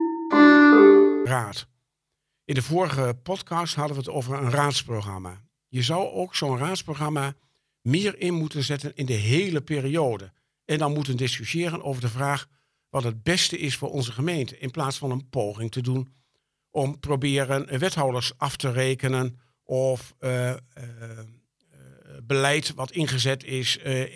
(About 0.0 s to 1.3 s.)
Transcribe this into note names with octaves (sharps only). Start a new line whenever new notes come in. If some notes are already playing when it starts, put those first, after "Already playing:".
Already playing: E4
D4 F#4
A4
G4